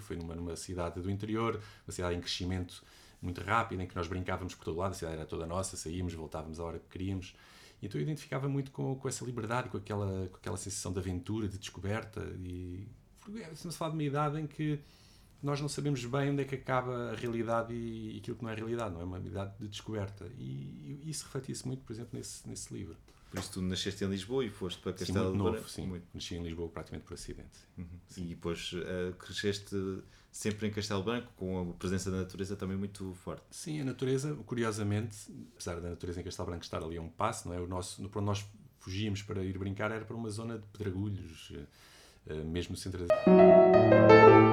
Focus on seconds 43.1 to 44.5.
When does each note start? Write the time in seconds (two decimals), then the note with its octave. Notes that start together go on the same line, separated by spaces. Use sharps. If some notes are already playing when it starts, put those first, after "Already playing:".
Already playing: D#5
43.27 F#3
43.39 E5
43.51 F#3
43.74 A2 D#5
43.92 C5
43.97 A2
44.09 A4
44.22 A2 A4
44.27 G4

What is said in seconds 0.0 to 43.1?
Foi numa, numa cidade do interior, uma cidade em crescimento muito rápida, em que nós brincávamos por todo lado, a cidade era toda nossa, saíamos, voltávamos a hora que queríamos. Então eu identificava muito com, com essa liberdade, com aquela, com aquela sensação de aventura, de descoberta. E estamos a falar de uma idade em que nós não sabemos bem onde é que acaba a realidade e aquilo que não é realidade, não é uma idade de descoberta. E, e isso refletia-se muito, por exemplo, nesse, nesse livro. Por isso tu nasceste em Lisboa e foste para Castelo sim, muito novo, sim. Muito. Nasci em Lisboa praticamente por acidente. Uhum. E depois uh, cresceste sempre em Castelo Branco, com a presença da natureza também muito forte. Sim, a natureza, curiosamente, apesar da natureza em Castelo Branco estar ali a um passo, não é? o nosso, para onde nós fugíamos para ir brincar era para uma zona de pedregulhos, uh, mesmo no centro da